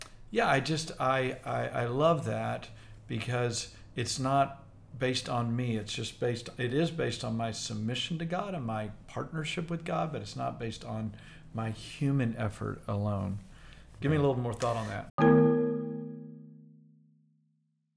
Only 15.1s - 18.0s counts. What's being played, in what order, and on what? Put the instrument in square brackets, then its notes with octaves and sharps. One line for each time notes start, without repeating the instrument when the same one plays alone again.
[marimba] D#3 A3 B3 E4 A#4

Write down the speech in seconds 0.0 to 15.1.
yeah, I just I, I I love that because it's not based on me. It's just based. It is based on my submission to God and my partnership with God, but it's not based on my human effort alone. Give me a little more thought on that.